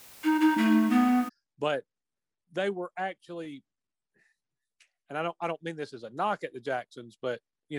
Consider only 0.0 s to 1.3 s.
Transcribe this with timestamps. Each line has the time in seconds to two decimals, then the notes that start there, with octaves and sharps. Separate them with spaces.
0.24 D#4
0.41 D#4
0.58 A3
0.90 B3